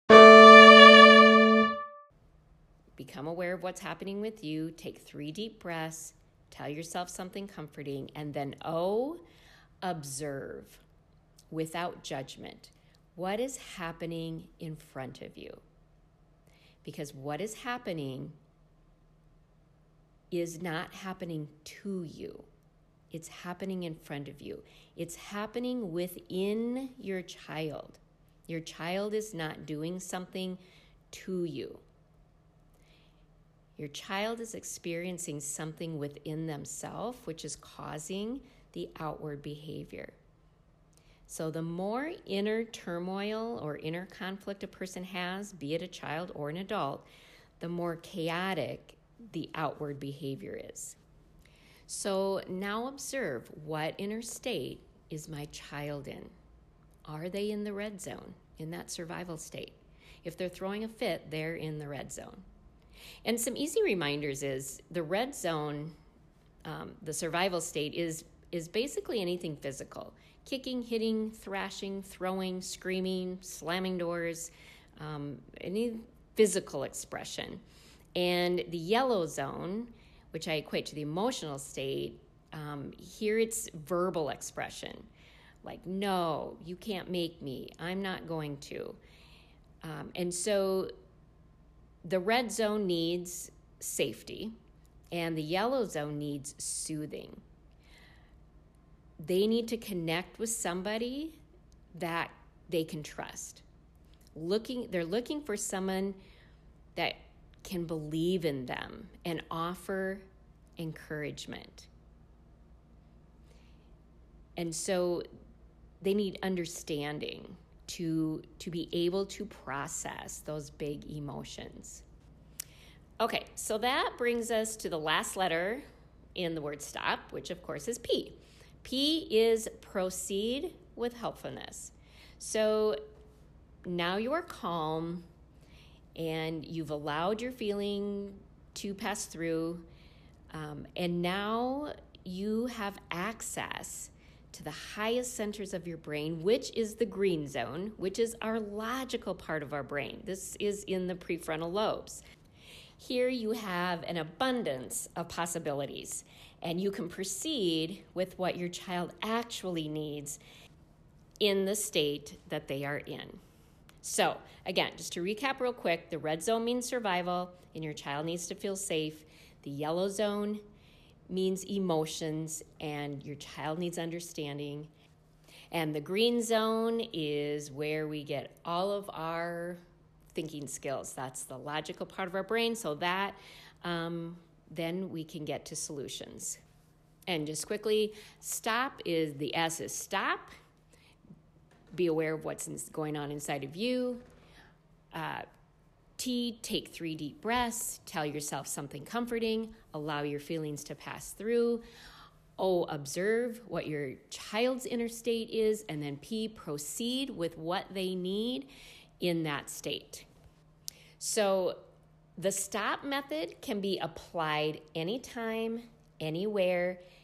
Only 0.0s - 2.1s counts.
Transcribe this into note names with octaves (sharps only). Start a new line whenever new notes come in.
A3 D5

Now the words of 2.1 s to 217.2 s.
Become aware of what's happening with you. Take three deep breaths. Tell yourself something comforting and then oh observe without judgment what is happening in front of you. Because what is happening is not happening to you, it's happening in front of you. It's happening within your child. Your child is not doing something to you. Your child is experiencing something within themselves which is causing the outward behavior. So, the more inner turmoil or inner conflict a person has, be it a child or an adult, the more chaotic the outward behavior is. So, now observe what inner state is my child in? Are they in the red zone, in that survival state? If they're throwing a fit, they're in the red zone. And some easy reminders is the red zone, um, the survival state, is is basically anything physical kicking, hitting, thrashing, throwing, screaming, slamming doors, um, any physical expression. And the yellow zone, which I equate to the emotional state, um, here it's verbal expression like, no, you can't make me, I'm not going to. Um, and so the red zone needs safety, and the yellow zone needs soothing. They need to connect with somebody that they can trust. Looking, they're looking for someone that can believe in them and offer encouragement. And so they need understanding to, to be able to process those big emotions. Okay, so that brings us to the last letter in the word stop, which of course is P. P is proceed with helpfulness. So now you are calm and you've allowed your feeling to pass through, um, and now you have access to the highest centers of your brain, which is the green zone, which is our logical part of our brain. This is in the prefrontal lobes. Here you have an abundance of possibilities, and you can proceed with what your child actually needs in the state that they are in. So, again, just to recap real quick the red zone means survival, and your child needs to feel safe. The yellow zone means emotions, and your child needs understanding. And the green zone is where we get all of our thinking skills. That's the logical part of our brain. So that um, then we can get to solutions. And just quickly, stop is the S is stop. Be aware of what's going on inside of you. Uh, T, take three deep breaths, tell yourself something comforting, allow your feelings to pass through. O, observe what your child's inner state is. And then P, proceed with what they need in that state. So the stop method can be applied anytime, anywhere,